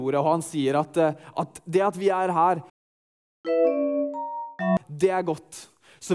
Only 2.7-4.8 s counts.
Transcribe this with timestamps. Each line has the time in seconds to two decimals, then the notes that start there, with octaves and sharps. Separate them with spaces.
3.45 E4 B4 E5
3.65 C#4 D5
4.14 A#5
4.59 F#3 F4 E5 F#5 B5 C#6